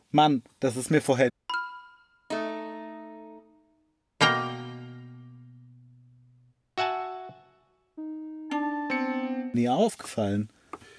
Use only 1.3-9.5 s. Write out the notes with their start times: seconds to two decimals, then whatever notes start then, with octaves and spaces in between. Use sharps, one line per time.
1.50 B5 F6
2.30 A3 D#4
4.21 B2 A#3 G5 A#5
6.78 F#4 E5 F#5 G#5 A5
7.97 D#4
8.51 D4 A5
8.90 B3 C4 C#7